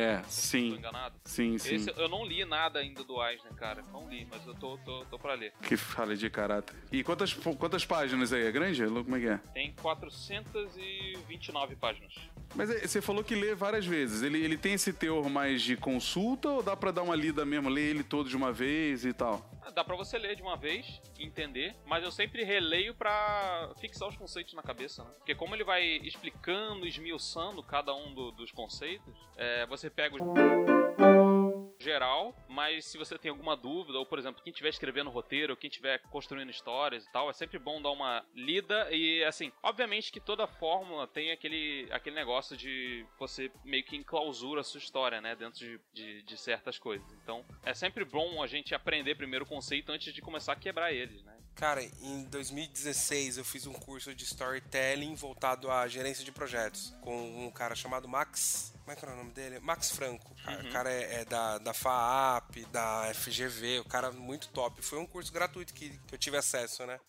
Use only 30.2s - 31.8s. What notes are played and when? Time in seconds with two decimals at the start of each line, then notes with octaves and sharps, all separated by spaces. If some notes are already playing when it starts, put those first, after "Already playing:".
Already playing: F3
30.36 D4 F4 A4
30.67 D4 F4 C5
30.99 G3 D4 G4 B4 D5